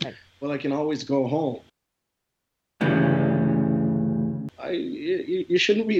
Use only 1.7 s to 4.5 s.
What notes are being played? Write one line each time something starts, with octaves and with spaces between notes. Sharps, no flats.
D2 G2 C#3 E3 G3